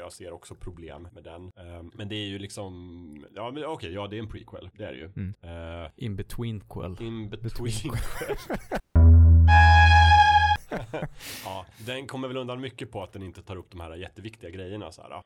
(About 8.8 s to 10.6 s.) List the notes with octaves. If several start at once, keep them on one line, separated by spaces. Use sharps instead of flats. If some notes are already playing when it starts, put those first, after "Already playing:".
E2
G#5